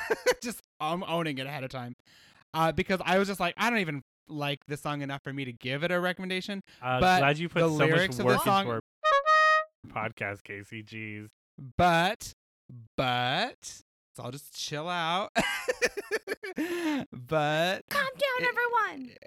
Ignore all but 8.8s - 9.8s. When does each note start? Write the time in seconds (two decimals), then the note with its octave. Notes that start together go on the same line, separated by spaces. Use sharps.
9.05 D#5
9.12 C#5
9.26 D#5